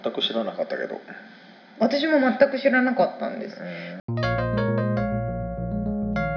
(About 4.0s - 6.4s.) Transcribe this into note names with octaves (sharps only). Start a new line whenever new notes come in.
A#2
D#5
A#1 C#5 F5
A#2 C5 D#5
G#3 A#4 C#5
A#2
C5 D#5
G#3
A#1 C#5 F5
A#2
A#1
A#1
A#1
G#3
G#3
A#1
D#3 C#5 F5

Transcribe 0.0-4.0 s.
全く知らなかったけど。私も全く知らなかったんです。うん。